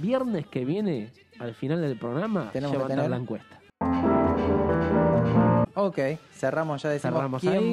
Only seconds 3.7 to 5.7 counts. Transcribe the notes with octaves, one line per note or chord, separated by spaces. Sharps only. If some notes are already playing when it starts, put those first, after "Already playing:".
F2
D3 G3 A#3 E4
E2
D3 G3
E3
G3 A#3 D4
A#2
F3 A#3 D4 F4